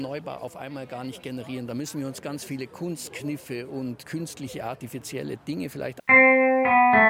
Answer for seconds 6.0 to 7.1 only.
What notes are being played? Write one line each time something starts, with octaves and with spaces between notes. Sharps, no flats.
C4
B3
A3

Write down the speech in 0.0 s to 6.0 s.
Neubau auf einmal gar nicht generieren. Da müssen wir uns ganz viele Kunstkniffe und künstliche, artifizielle Dinge vielleicht